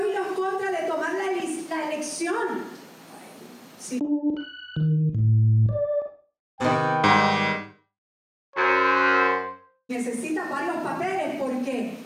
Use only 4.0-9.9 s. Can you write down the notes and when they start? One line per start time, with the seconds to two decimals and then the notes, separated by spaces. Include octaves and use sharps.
4.01 D4
4.37 F#6
4.76 D#3
5.15 A2
5.69 D5
6.61 C3 D#3 B3 G5
7.04 G#2 G3
8.56 F#2 C5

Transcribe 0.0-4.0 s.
y los contras de tomar la, elección. Si